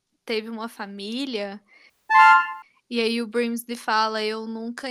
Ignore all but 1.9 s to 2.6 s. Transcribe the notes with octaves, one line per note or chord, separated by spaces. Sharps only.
A5 C6 F6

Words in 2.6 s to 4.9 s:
E aí o Brimsley fala, eu nunca